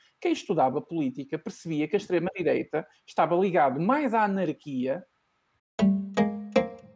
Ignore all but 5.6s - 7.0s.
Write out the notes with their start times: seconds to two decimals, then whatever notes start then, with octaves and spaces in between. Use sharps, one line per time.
5.79 G3 A3
6.17 G#3 A#3
6.56 A#3 C4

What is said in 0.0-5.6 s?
quem estudava política percebia que a extrema-direita estava ligado mais à anarquia